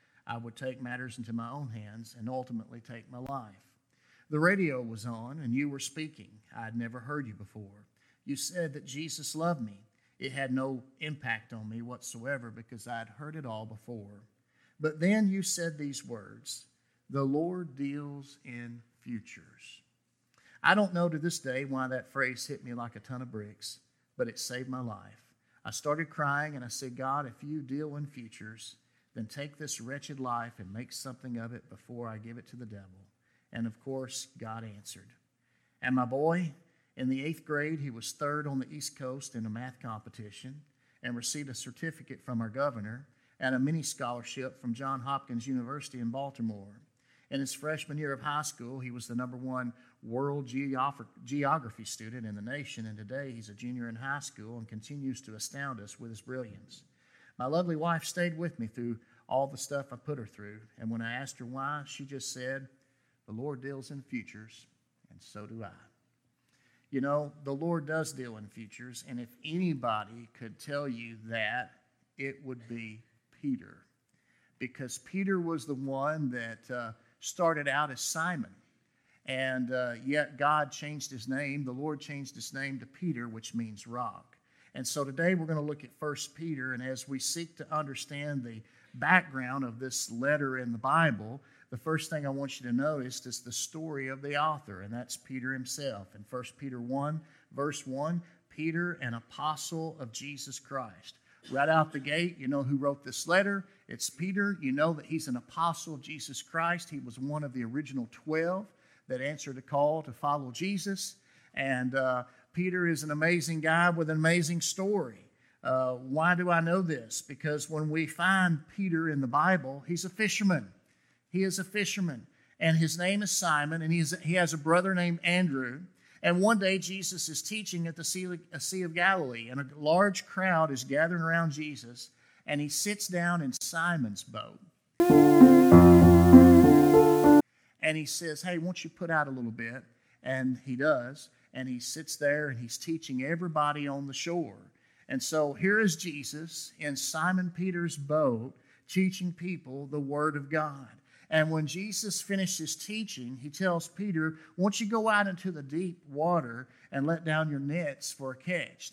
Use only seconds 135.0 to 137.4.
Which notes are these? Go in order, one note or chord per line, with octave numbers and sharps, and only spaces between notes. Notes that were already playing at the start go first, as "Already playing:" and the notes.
Already playing: F4
D3
C4
F2
F2
C4
D3
A4
D4